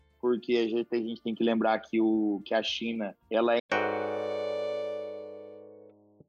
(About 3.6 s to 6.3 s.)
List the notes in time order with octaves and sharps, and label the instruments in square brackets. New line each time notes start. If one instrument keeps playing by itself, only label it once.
[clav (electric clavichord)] G#2 F#4 G5 [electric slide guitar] A4 B4 C#5 [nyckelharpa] D5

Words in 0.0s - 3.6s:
porque a gente, a gente tem que lembrar que, o, que a China ela é